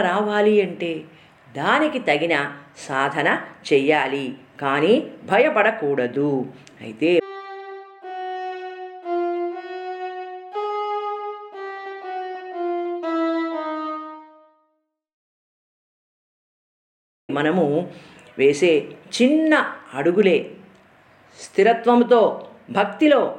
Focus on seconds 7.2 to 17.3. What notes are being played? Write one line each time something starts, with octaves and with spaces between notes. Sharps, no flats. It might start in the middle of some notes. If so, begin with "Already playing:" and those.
Already playing: G4
F#4
F4
F#4
G#4
G4
F#4
F4
E4
D#4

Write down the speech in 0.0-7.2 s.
రావాలి అంటే దానికి తగిన సాధన చెయ్యాలి. కానీ భయపడకూడదు. అయితే